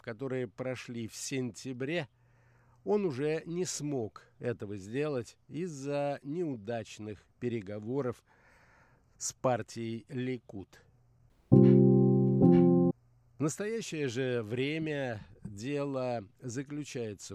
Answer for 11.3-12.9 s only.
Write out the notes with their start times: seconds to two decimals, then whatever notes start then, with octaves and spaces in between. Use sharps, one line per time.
11.51 C3 G3 C4 F4
12.41 F3 C4 F4